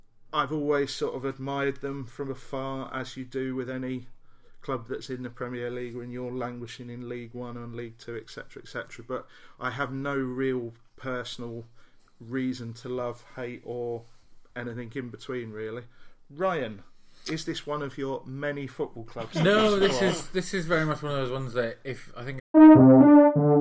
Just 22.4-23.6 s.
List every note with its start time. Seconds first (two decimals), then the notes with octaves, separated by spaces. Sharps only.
22.54 D#4
22.75 C3
23.01 D4
23.36 D3